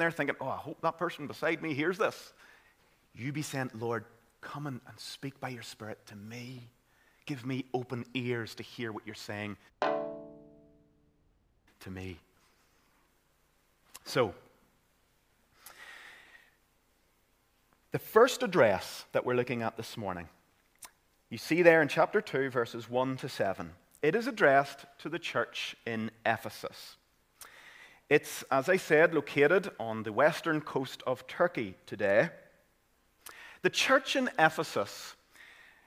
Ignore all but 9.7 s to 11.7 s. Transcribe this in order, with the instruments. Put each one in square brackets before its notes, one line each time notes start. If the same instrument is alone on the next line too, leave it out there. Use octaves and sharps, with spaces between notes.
[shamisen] D3 E3 A3